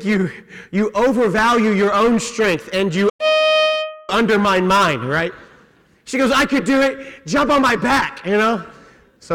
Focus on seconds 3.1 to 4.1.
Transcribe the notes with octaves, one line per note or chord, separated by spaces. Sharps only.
D#5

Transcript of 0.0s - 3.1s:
you, you overvalue your own strength and you